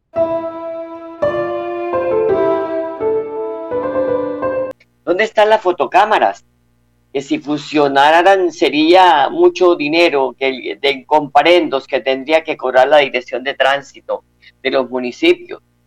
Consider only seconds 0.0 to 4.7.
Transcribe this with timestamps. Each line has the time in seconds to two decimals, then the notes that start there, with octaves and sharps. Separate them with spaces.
0.15 E4 E5
0.51 E4
1.22 F4 D5
1.93 C5
2.11 A4
2.29 E4 G4
2.65 E4
3.01 D4 A4
3.36 E4
3.71 D4 B4
3.83 C5
3.95 C5
4.08 B4
4.42 C5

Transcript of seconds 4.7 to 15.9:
¿Dónde están las fotocámaras? Que si funcionaran sería mucho dinero que, de comparendos que tendría que cobrar la dirección de tránsito de los municipios.